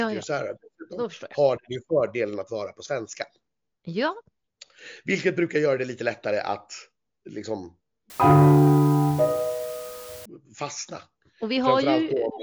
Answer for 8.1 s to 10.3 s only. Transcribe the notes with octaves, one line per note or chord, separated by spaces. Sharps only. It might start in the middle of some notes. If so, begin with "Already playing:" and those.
D3 F#4 F5 G5 B5 D#6
B4 D#5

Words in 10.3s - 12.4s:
fastna. Och vi har ju